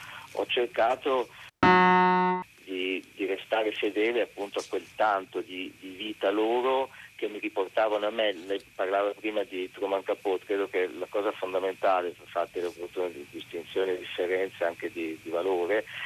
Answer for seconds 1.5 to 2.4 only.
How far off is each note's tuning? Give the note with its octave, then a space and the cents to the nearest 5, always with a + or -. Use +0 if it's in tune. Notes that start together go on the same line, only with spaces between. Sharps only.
F#3 -30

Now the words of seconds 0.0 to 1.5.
Ho cercato